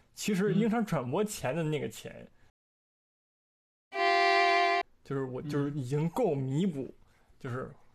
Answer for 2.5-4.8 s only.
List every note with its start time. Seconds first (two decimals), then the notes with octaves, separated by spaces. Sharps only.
3.95 F4 G4